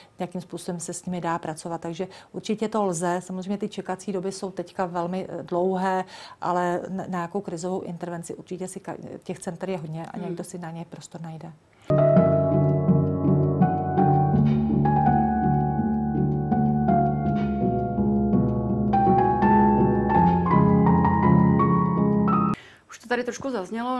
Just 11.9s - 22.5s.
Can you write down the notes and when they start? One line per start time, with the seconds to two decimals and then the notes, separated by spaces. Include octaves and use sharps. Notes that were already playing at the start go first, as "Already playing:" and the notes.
Already playing: D3 F#3 D#5
11.98 E5
12.16 F#2 E5
12.52 D3 F#3
12.88 F#2
13.24 D3 F#3
13.60 F#2 F#5
13.97 D3 F#3 G5
14.33 D2
14.69 D3 F#3
14.85 G#5
14.96 G5
15.06 D2 F#5
15.42 D3 F#3
15.78 D2
16.15 D3 F#3
16.51 D2 F#5
16.88 D3 F#3 F5
17.24 C#2
17.61 B2 F#3
17.97 C#2
18.33 B2 F#3
18.69 C#2
18.93 G5
19.06 B2 F#3
19.18 G#5
19.42 C#2 A5
19.78 B2 F#3
20.10 A5
20.14 F2 G#5
20.46 C6
20.50 C#3 F3 G#3 B5
20.86 F2 A#5
21.05 A#5
21.23 C#3 F3 G#3 B5
21.59 F2 C#6
21.96 C#3 F3 G#3
22.28 E6
22.33 D#6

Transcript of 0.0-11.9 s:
nějakým způsobem se s nimi dá pracovat. Takže určitě to lze. Samozřejmě ty čekací doby jsou teďka velmi eh, dlouhé, ale na nějakou krizovou intervenci určitě si těch center je hodně a někdo si na ně prostor najde.